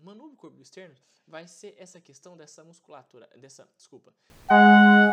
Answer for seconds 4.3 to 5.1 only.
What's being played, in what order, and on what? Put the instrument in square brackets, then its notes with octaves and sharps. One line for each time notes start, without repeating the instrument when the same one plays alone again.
[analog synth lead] G#3 [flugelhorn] F#5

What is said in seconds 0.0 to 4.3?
Manúbrio corpo do externo vai ser essa questão dessa musculatura, dessa, desculpa,